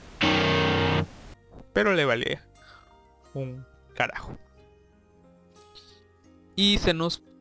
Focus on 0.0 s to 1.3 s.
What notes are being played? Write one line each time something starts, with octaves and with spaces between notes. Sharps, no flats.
F#2 D#3